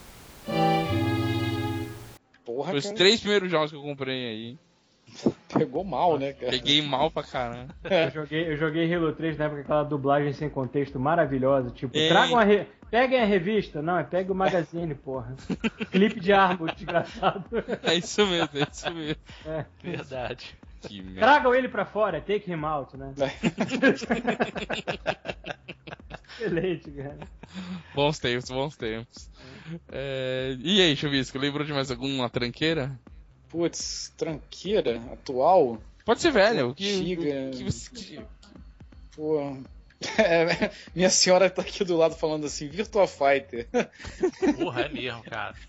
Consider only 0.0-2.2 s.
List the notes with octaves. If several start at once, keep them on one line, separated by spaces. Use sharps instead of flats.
E3 A3 G4 C#5 D5
G2 A#2 C4 E4 G#4